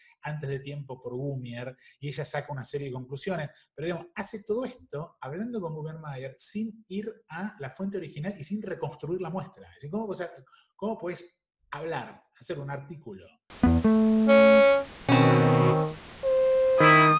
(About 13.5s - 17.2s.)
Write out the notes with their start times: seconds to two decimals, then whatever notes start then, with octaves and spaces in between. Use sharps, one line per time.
13.63 E2 B3
13.84 A3
14.28 C#4
15.09 B2 D#3 C4 C#4
16.24 C5
16.80 D#3 E4 D#6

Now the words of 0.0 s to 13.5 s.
antes de tiempo por Gumier, y ella saca una serie de conclusiones, pero digamos, hace todo esto hablando con Mayer sin ir a la fuente original y sin reconstruir la muestra. Es decir, ¿cómo, ¿cómo puedes hablar, hacer un artículo